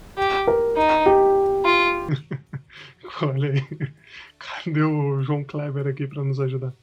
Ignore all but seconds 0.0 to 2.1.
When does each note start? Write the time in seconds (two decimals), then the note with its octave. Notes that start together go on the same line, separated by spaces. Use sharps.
0.18 G4
0.47 A#4
0.76 D#4
1.06 G4
1.65 F4